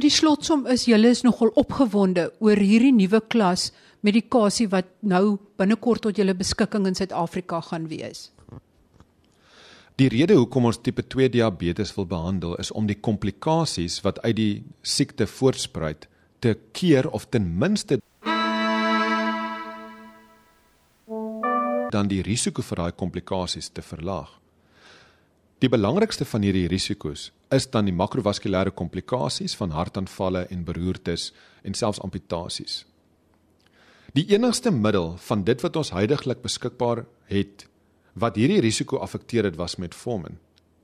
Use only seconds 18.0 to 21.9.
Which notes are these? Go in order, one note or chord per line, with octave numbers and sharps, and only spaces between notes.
A3 E4
A3
B3 D5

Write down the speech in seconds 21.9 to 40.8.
dan die risiko vir daai komplikasies te verlaag. Die belangrikste van hierdie risiko's is dan die makrovaskulêre komplikasies van hartaanvalle en beroertes en selfs amputasies. Die enigste middel van dit wat ons heidaglik beskikbaar het wat hierdie risiko afekteer het was metformin.